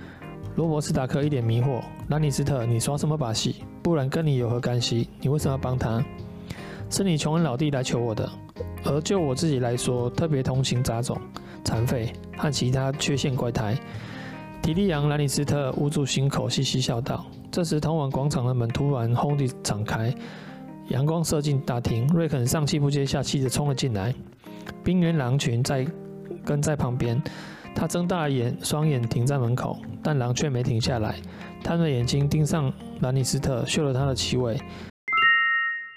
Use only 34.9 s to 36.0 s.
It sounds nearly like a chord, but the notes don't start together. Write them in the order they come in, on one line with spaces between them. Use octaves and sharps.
C7 E6 F7 A#6